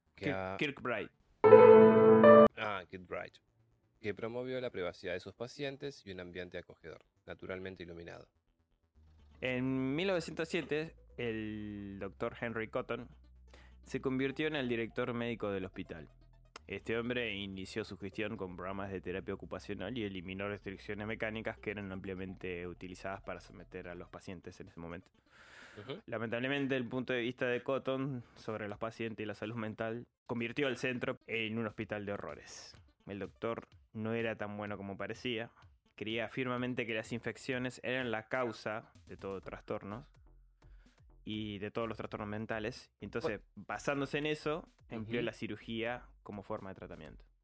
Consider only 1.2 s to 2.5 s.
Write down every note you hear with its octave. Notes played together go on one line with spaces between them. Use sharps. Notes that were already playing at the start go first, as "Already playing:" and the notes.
A2 A4
B4
A3 A4
A2
A3
A2
A3 D5